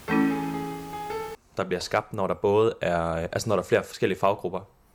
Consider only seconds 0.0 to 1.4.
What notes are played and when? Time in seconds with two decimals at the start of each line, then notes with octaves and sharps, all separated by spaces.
0.08 E3 A3 C#4 E4 A4
0.30 G#4
0.54 G#4
0.93 G#4
1.10 A4